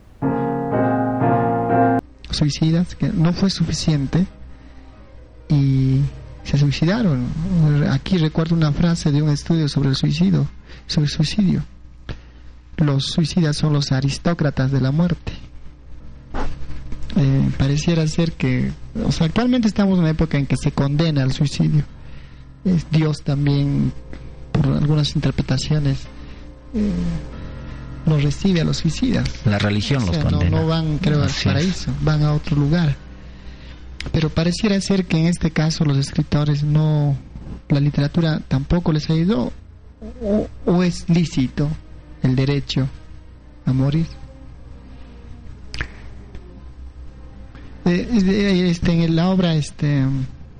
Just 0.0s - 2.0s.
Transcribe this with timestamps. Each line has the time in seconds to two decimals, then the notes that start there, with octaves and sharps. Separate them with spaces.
0.22 C#3 F3 A#3
0.70 A#2 G#3 C4 F#4
1.20 A#2 F3 A#3 C#4 F4
1.69 A#2 F#3 C4 F4 A#4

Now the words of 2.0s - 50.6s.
suicidas, que no fue suficiente y se suicidaron. Aquí recuerdo una frase de un estudio sobre el suicidio, sobre el suicidio. Los suicidas son los aristócratas de la muerte. Eh, pareciera ser que, o sea, actualmente estamos en una época en que se condena al suicidio es Dios también, por algunas interpretaciones, eh, no recibe a los suicidas. La religión los condena. No, van, creo, al paraíso, van a otro lugar. Pero pareciera ser que en este caso los escritores no, la literatura tampoco les ayudó, o, o es lícito el derecho a morir. este, en la obra, este,